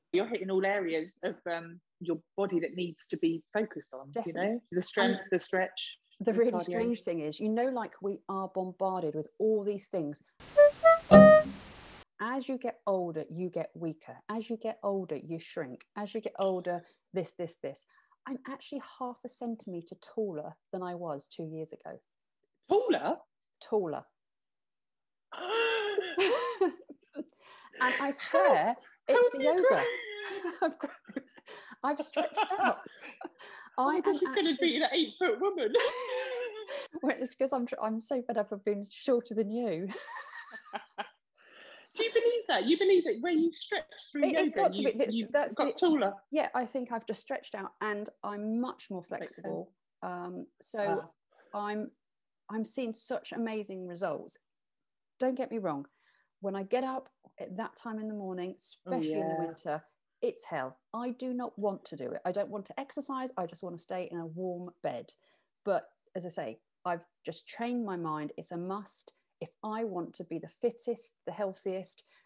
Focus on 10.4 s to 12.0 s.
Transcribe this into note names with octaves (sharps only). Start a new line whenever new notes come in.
D5
E5
F2 C3 D#3 G3 C4 D#5